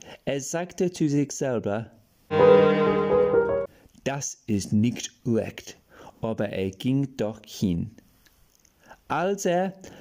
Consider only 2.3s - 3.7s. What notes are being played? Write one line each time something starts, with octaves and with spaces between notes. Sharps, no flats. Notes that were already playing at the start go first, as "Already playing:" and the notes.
Already playing: G2 D#3 G#3
G#4 B4
G#4
G#4 B4
G4 A#4
C#5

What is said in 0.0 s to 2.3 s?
Er sagte zu sich selber,